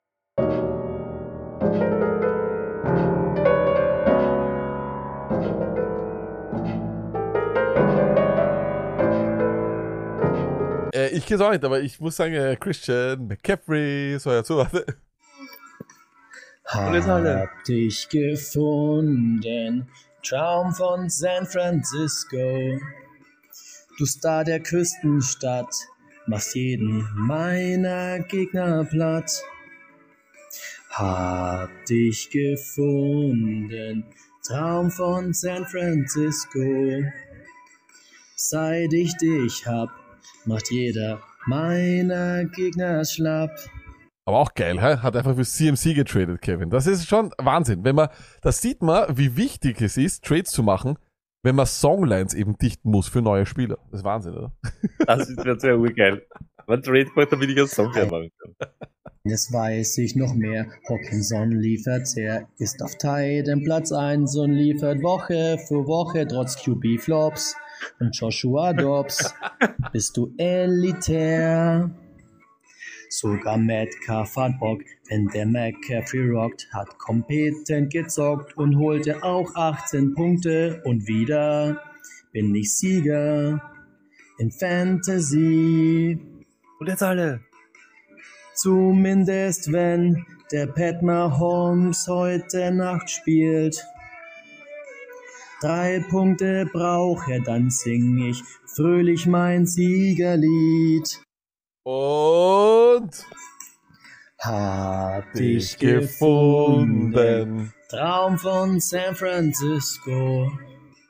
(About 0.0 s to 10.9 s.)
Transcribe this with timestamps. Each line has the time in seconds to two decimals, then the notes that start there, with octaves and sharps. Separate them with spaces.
0.38 E1 D#2 D#3 F#3 A#3 C#5 D#5
1.61 A1 G#2 F3 G#3 C5 D5
1.81 A#4 C5
1.91 A4
2.01 G#4 A#4
2.22 A4 B4
2.84 F1 D#2 C#3 F3
3.36 D5
3.45 B4 C#5
3.67 C#5
3.75 C5 D5
4.06 C#2 C#3 F#3 B3 C#5 D#5
5.30 A#1 G#2 E3 G3 C5 D5
5.45 A#4 C5
5.61 A#4 C5
5.76 A4 B4
6.52 A#1 A2 E3
7.14 G4 A4
7.35 G#4 A#4
7.55 A#4 C5
7.76 G1 G2 E3 G#3 B4 C#5
7.96 C5 D5
8.16 C#5 D#5
8.37 D5 E5
8.98 A1 A2 E3 C5 D5
9.39 A4 B4
10.18 A4
10.22 F#1 F2 D3 F3 A3 G#4 A#4
10.47 G4
10.59 G#4
10.71 A4